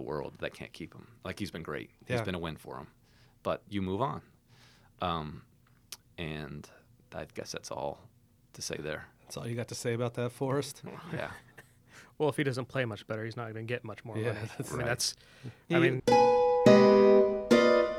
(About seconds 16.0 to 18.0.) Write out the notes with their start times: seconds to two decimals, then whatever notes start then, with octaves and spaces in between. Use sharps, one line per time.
16.07 B4 G#5
16.66 G#3 B3 C4 G4 B4 D#5
17.51 F4 B4 D5 D#5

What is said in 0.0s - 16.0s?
world. That can't keep him. Like he's been great. He's been a win for him, but you move on. Um, and I guess that's all to say there. That's all you got to say about that, Forrest. Yeah. Well, if he doesn't play much better, he's not going to get much more Yeah, money. that's I mean, right. that's. I I mean,